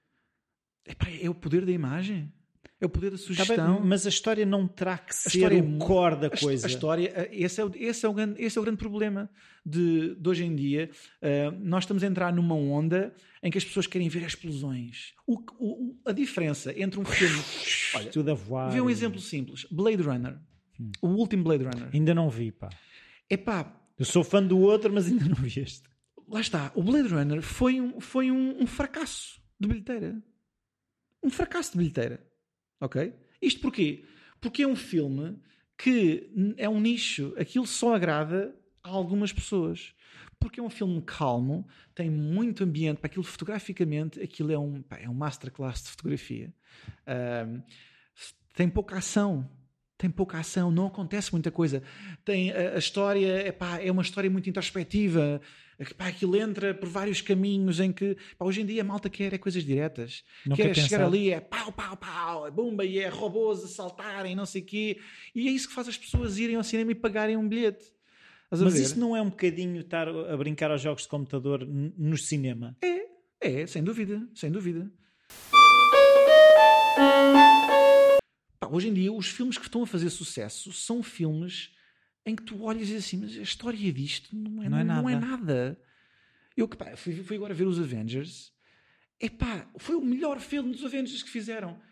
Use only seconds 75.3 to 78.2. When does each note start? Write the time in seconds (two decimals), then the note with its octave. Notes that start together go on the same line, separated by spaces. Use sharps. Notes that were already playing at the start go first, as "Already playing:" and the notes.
75.54 D6
75.93 C#5
76.27 D#5
76.58 A5
76.98 C#4
77.36 A5
77.70 C#5